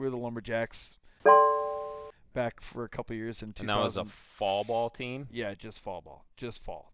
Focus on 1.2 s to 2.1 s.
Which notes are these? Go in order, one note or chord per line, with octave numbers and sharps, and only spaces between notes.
A4 D5 G5 C6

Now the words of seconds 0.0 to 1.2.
We are the Lumberjacks